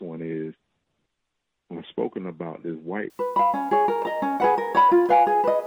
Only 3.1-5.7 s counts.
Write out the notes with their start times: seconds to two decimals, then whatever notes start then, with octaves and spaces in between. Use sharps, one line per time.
3.19 B4
3.36 F5 B5
3.54 C#4
3.71 G#4 C#5
3.88 A#4
4.05 D#5 A#5
4.22 C#4
4.40 G#4 B4 F#5
4.58 A#4
4.75 C#5 F#5 B5
4.91 F4
5.09 B4 F5 G#5
5.27 G#4
5.44 B4 D#5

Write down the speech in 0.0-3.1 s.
one is I've spoken about this white